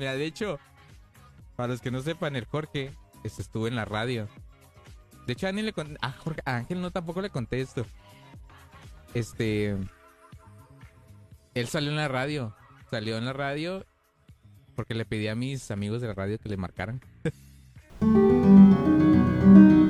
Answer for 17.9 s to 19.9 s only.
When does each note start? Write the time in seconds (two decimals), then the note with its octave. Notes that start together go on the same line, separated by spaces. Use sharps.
18.01 A3
18.15 G4
18.30 B3
18.43 G3
18.57 F#3
18.71 C#3
18.85 D#4
19.00 F#3
19.13 B2
19.27 F#3
19.41 G3
19.55 D#4
19.70 F#3